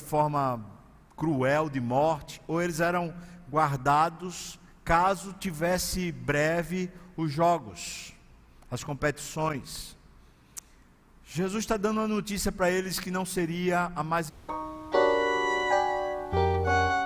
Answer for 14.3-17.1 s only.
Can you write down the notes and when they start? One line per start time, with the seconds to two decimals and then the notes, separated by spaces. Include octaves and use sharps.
14.48 D#4 C#6
14.94 D4 F#4 G4 A#4 C#5 A5 B5
15.70 D5 G5 G#5
16.32 F2 G4 A#4
16.67 C#4 F#5